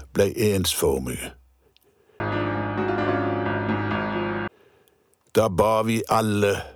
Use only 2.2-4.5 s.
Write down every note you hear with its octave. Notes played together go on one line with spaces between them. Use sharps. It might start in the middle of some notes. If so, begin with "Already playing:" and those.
Already playing: G#1 G#2 F4 G#4
F3 D4
G#1
G#2 F#4
F4
G#1 D4
C#4 F4
F3
G#1
G#2
G#1
F3